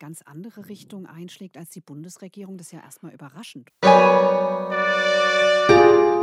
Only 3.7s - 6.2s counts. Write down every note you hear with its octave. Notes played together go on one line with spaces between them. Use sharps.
F#2 G3 B3 B4 C#5 G#5
F#4 D5
F4 G4 G#4 A#5